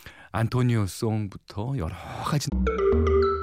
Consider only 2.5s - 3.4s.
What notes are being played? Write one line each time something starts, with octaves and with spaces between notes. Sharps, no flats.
B1
A4
G4
D#2
G4
E6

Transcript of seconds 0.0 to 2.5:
안토니오 송부터 여러 가지